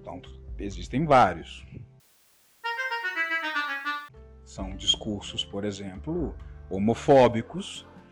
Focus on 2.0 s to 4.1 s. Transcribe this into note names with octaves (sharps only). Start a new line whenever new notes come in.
A#4
C5
A#4
F#4
E4
E4
D#4
D4
C#4
D4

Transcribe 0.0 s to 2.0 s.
Então, existem vários.